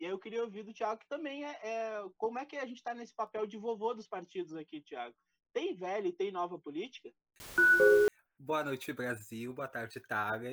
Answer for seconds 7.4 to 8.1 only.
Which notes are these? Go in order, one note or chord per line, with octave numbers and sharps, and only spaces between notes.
F4 F#6
G#4 C5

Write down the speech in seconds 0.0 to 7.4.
E aí eu queria ouvir do Thiago que também é, é, como é que a gente está nesse papel de vovô dos partidos aqui, Thiago? Tem velho e tem nova política?